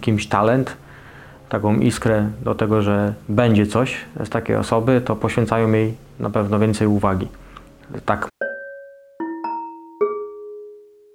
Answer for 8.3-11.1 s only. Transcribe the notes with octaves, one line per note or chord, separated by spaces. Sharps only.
C#5
E4
A#5
G#4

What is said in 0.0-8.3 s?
kimś talent, taką iskrę do tego, że będzie coś z takiej osoby, to poświęcają jej na pewno więcej uwagi. Tak